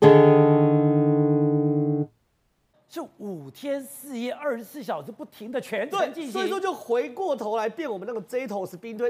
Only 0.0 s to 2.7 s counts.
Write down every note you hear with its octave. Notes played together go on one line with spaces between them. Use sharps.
D3 D#3 G#4 A4